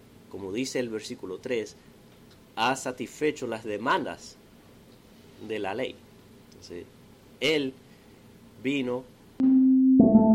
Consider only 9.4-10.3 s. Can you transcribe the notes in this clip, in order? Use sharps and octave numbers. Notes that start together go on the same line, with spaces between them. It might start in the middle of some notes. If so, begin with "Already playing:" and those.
Already playing: C4
A3
A3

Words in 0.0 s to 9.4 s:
como dice el versículo 3, ha satisfecho las demandas de la ley. Él vino